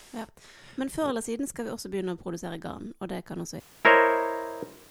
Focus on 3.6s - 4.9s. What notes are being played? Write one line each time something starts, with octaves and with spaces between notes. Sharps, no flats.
E4 A#4 C5 C#5 D#5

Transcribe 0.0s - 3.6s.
Ja. Men før eller siden skal vi også begynne å produsere garn, og det kan også